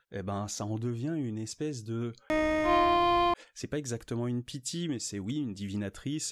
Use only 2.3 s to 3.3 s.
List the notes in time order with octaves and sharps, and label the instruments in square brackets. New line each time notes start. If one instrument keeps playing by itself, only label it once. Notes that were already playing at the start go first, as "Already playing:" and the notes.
Already playing: [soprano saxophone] D#4
[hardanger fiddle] F4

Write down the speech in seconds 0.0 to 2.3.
Eh ben, ça en devient une espèce de,